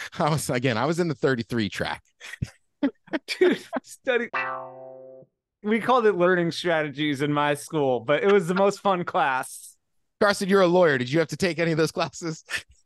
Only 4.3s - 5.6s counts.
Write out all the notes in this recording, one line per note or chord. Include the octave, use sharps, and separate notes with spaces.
C3 F#4 G4 E5 A5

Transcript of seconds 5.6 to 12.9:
We called it learning strategies in my school, but it was the most fun class. Carson, you're a lawyer. Did you have to take any of those classes?